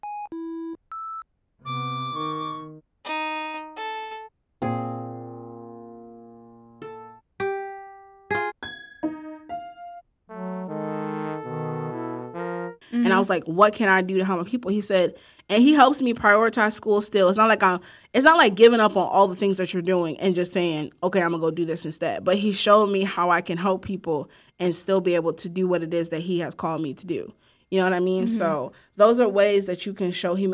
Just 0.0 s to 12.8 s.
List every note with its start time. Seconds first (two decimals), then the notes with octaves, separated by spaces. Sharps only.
0.03 G#5
0.32 E4
0.92 E6
1.65 C3 B3 D6
2.16 D#3 C#6
3.05 D#4
3.77 A4
4.62 A#2 C4 G#4
6.82 A4
7.40 G4
8.31 F4 G#4
8.63 G#6
9.03 D#4
9.49 F5
10.30 F#3 A3
10.69 D#3 G#3 A4
11.45 B2 D#3
11.92 E4
12.34 F3 A#4